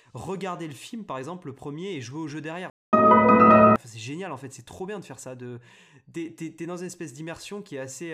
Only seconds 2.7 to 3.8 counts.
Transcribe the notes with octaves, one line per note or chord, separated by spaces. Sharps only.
A2 F#3 A3 D#5 D#6
B4 B5
A2 F#3 A3 D#6
E6
D#5 D#6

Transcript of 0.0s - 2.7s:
regardez le film par exemple, le premier, et jouez au jeu derrière.